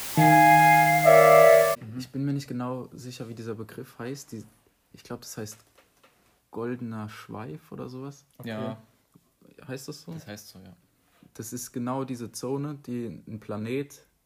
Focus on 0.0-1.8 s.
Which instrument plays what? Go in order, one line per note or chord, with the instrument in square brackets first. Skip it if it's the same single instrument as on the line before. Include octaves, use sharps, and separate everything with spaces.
[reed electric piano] D#3 [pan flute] F5 [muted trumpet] G#5
[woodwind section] A#4 C#5 E5 [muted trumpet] D5